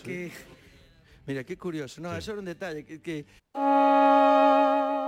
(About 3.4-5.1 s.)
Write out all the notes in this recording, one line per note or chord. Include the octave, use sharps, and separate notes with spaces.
C#4 D#5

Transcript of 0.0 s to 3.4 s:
curioso, que eh? Mira, que curioso, non? Sí. Eso era un detalle que, que